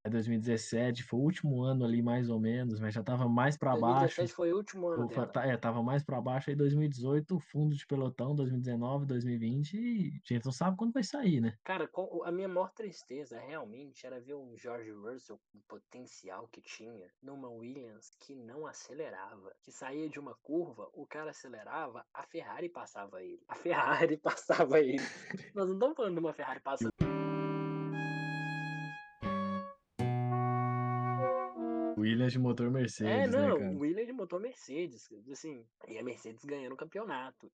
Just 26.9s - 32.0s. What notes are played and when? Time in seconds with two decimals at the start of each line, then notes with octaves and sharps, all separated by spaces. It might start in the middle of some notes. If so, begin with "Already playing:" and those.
27.01 D#3 G3 C#4 D4
27.94 G#5
29.22 G2 G3 C#5
29.99 B2
30.32 F#4
31.19 C5
31.56 A#3 E4